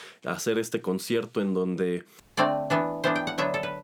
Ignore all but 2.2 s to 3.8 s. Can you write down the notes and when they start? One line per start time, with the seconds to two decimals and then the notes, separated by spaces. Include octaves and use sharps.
2.37 D3 A3 C4 D5
2.70 E3 B3 D4
3.04 E3 B3 D4 C5
3.16 G5
3.27 F#5
3.38 D3 F#3 B3 D4 E5
3.54 A4
3.63 B4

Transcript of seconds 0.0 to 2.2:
a hacer este concierto en donde